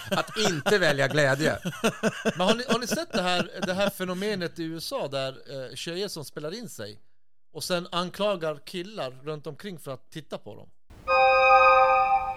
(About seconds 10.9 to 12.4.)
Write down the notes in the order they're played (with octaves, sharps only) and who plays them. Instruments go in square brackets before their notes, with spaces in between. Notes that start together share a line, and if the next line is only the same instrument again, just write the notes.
[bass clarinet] C5 [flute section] G5 A5 [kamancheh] D#6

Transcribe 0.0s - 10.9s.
Att inte välja glädje. Men har ni, har ni sett det här, det här fenomenet i USA där eh, tjejer som spelar in sig och sen anklagar killar runt omkring för att titta på dem?